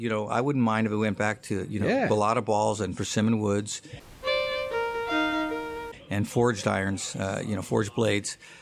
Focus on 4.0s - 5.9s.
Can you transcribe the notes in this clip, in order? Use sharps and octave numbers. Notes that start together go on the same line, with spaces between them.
C5 D5
A#4
D#4 F5
A#4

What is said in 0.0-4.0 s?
You know, I wouldn't mind if we went back to you know yeah. Balata balls and persimmon woods